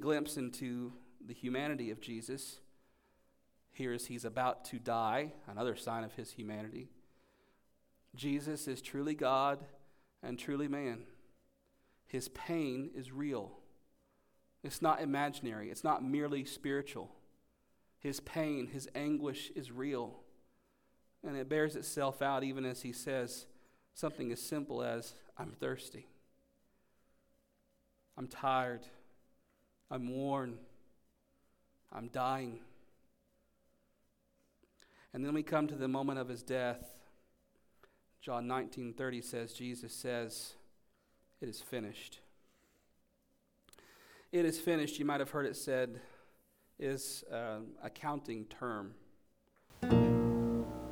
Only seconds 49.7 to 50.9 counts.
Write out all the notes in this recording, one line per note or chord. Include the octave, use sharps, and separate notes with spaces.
B3
B1 A#2 F3 A#3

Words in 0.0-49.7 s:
glimpse into the humanity of Jesus here as he's about to die, another sign of his humanity. Jesus is truly God and truly man. His pain is real. It's not imaginary, it's not merely spiritual. His pain, his anguish is real. And it bears itself out even as he says something as simple as, I'm thirsty. I'm tired. I'm worn. I'm dying. And then we come to the moment of his death. John 19:30 says Jesus says, "It is finished." It is finished, you might have heard it said, is an accounting term.